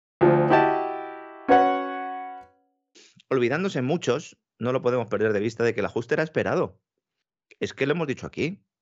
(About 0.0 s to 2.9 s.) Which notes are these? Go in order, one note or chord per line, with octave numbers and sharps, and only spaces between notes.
D2 F3 F4
E4 F#4 G4 D#5 A5
C#4 F#4 B4 C#5 F#5